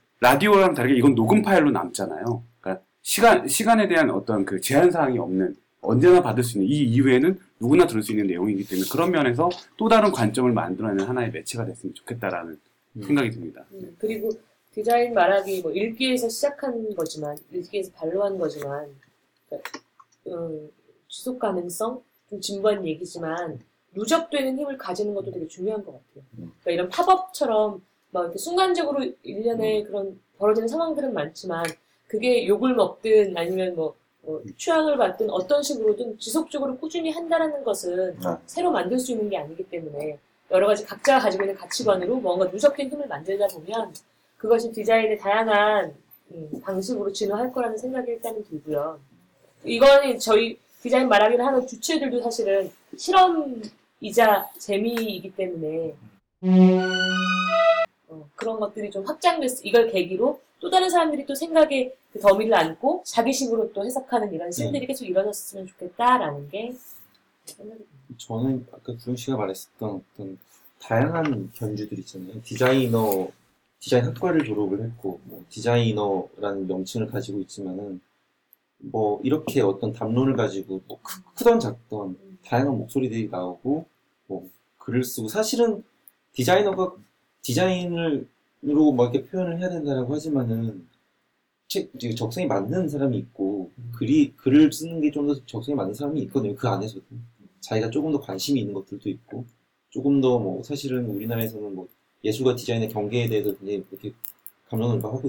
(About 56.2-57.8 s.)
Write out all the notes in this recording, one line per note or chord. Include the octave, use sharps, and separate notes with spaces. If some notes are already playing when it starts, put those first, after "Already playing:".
F#3
F#6
D#6
E5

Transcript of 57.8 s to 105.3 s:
어, 그런 것들이 좀 확장됐, 이걸 계기로 또 다른 사람들이 또 생각에 그 더미를 안고 자기식으로 또 해석하는 이런 시즌들이 계속 일어났으면 좋겠다라는 게. 저는 아까 구영 씨가 말했었던 어떤 다양한 견주들 있잖아요. 디자이너, 디자인 학과를 졸업을 했고, 뭐 디자이너라는 명칭을 가지고 있지만은, 뭐, 이렇게 어떤 담론을 가지고, 뭐, 크- 크던 작던, 다양한 목소리들이 나오고, 뭐, 글을 쓰고, 사실은 디자이너가 디자인으로 막 이렇게 표현을 해야 된다라고 하지만은, 책, 적성에 맞는 사람이 있고, 글이, 글을 쓰는 게좀더 적성에 맞는 사람이 있거든요. 그 안에서도. 자기가 조금 더 관심이 있는 것들도 있고, 조금 더 뭐, 사실은 우리나라에서는 뭐, 예술과 디자인의 경계에 대해서 굉장히 이렇게 감론을 하고